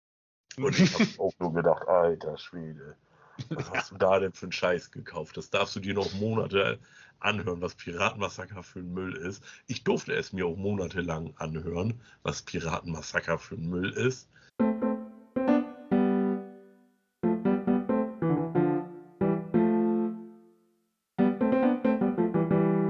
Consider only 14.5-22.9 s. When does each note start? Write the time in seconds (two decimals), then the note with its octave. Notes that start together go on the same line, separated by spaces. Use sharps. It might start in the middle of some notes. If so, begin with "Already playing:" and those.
14.59 A3 C4
14.82 A3 C4
15.36 C4
15.48 B3 D4
15.91 G3 B3
17.23 F3 A3
17.45 G3 B3
17.67 G3 B3
17.89 A3 C4
18.22 E3
18.29 D3
18.37 E3
18.55 D3 F3
19.21 E3 G3
19.54 F3 A3
21.18 G3 B3
21.41 A3 C4
21.52 C4
21.63 B3 D4
21.85 A3 C4
22.01 G3 B3
22.18 F3 A3
22.34 E3 G3
22.51 E3 G3